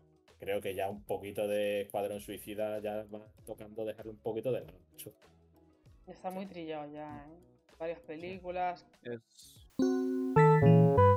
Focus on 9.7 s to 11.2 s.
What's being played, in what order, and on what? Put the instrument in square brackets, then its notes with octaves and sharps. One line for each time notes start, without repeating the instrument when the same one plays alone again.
[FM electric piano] C4 F#4
[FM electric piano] D#3 A6 B6 [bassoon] A4
[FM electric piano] A#2 E3 [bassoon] C#3
[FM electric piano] G2 [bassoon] B4